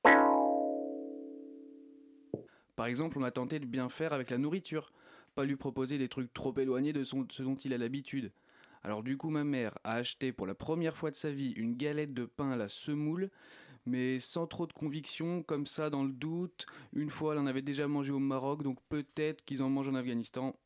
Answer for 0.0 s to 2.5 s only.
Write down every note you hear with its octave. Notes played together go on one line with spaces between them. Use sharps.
C#4 D#4 F4 A4 B4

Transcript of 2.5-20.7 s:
Par exemple, on a tenté de bien faire avec la nourriture, pas lui proposer des trucs trop éloignés de son- ce dont il a l'habitude. Alors du coup, ma mère a acheté pour la première fois de sa vie une galette de pain à la semoule, mais sans trop de conviction, comme ça dans le doute. Une fois, elle en avait déjà mangé au Maroc, donc peut-être qu'ils en mangent en Afghanistan.